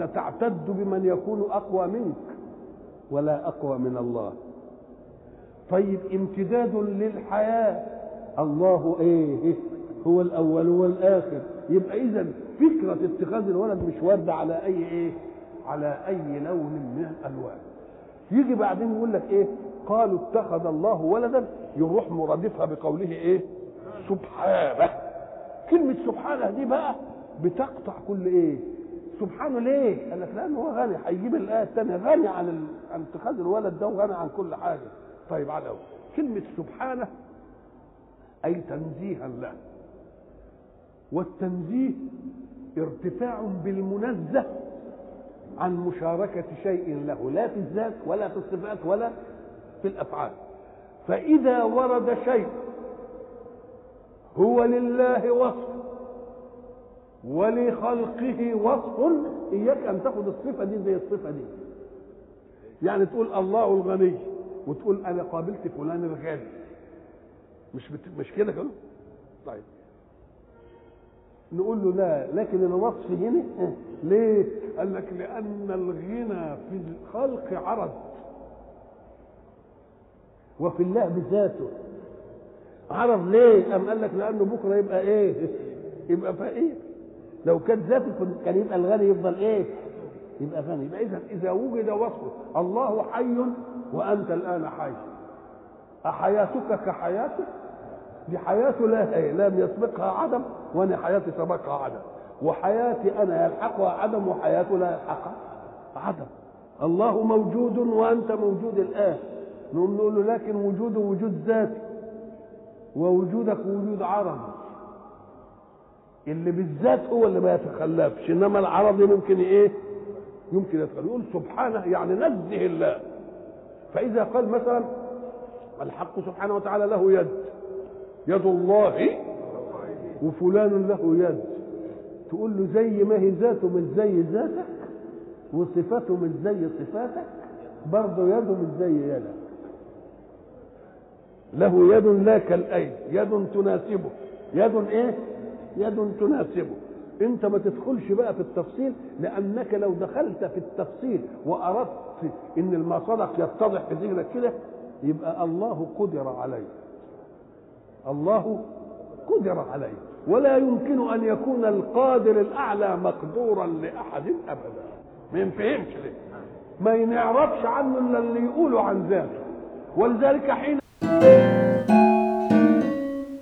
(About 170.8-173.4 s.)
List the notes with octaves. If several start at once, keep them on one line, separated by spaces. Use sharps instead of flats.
E3 E4
F2 A#2 G3 B3 C5 F#5
A3 F#4 F5 G#5
E3 A3 A#3 D4 D#4
C#4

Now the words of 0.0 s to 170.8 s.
تعتد بمن يكون أقوى منك ولا أقوى من الله. طيب امتداد للحياة. الله إيه؟ هو الأول والآخر. يبقى إذا فكرة اتخاذ الولد مش واردة على أي إيه؟ على أي لون من الألوان. يجي بعدين يقول لك إيه؟ قالوا اتخذ الله ولدا. يروح مرادفها بقوله إيه؟ سبحانه. كلمة سبحانه دي بقى بتقطع كل إيه؟ سبحانه ليه؟ قال لك لأنه هو غني. هيجيب الآية الثانية غني عن ال... عن اتخاذ الولد ده وغني عن كل حاجة. طيب على أول. كلمة سبحانه أي تنزيها له. والتنزيه ارتفاع بالمنزه عن مشاركة شيء له. لا في الذات ولا في الصفات ولا في الأفعال. فإذا ورد شيء هو لله وصف. ولخلقه وصف إياك أن تاخد الصفة دي زي الصفة دي. يعني تقول الله الغني وتقول أنا قابلت فلان الغني. مش بت... مش كده كده طيب. نقول له لا لكن الوصف هنا ليه؟ قال لك لأن الغنى في الخلق عرض. وفي الله بذاته. عرض ليه؟ قام قال لك لأنه بكرة يبقى إيه؟ يبقى فقير. لو كان ذاتي كان يبقى الغني يفضل إيه؟ يبقى غني، يبقى إذا إذا وجد وصفه الله حي وأنت الآن حي. أحياتك كحياتك؟ دي حياته لا لم يسبقها عدم وأنا حياتي سبقها عدم. وحياتي أنا يلحقها عدم وحياته لا يلحقها عدم. الله موجود وأنت موجود الآن. نقول له لكن وجوده وجود ذاتي ووجودك وجود عرضي اللي بالذات هو اللي ما يتخلفش إنما العرضي ممكن إيه؟ يمكن يتخلف. يقول سبحانه يعني نزه الله. فإذا قال مثلا الحق سبحانه وتعالى له يد. يد الله وفلان له يد. تقول له زي ما هي ذاته مش زي ذاتك وصفاته مش زي صفاتك برضه يده مش زي يدك. له يد لا كالأيد. يد تناسبه. يد إيه؟ يد تناسبه. انت ما تدخلش بقى في التفصيل لأنك لو دخلت في التفصيل وأردت إن المصدق يتضح في ذهنك كده يبقى الله قدر عليه الله قدر عليه ولا يمكن أن يكون القادر الأعلى مقدورا لأحد أبدا. ما ينفهمش ليه؟ ما ينعرفش عنه إلا اللي يقولوا عن ذاته. ولذلك حين